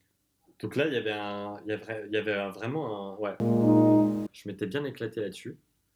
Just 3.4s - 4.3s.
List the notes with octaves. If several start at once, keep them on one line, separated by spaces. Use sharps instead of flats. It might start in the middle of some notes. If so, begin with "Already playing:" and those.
Already playing: A#2 G#3
D#4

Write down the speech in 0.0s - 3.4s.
donc là il y avait un il y avait, il y avait vraiment un, ouais